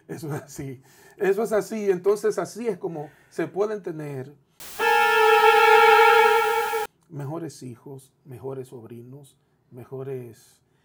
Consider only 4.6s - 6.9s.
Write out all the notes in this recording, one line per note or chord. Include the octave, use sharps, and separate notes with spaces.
A4 A#4 G#5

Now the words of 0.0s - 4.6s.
Eso es así, eso es así, entonces así es como se pueden tener